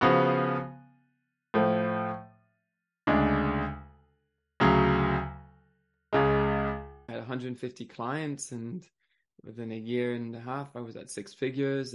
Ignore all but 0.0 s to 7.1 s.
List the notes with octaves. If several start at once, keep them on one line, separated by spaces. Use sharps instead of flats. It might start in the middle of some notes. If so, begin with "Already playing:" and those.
C#3 F3 B3 F#4
A2 F3 A3
D2 C#3 G#3 D4
D2 C#3 F#3
C#2 C#3 G#3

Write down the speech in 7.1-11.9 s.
had 150 clients and within a year and a half, I was at six figures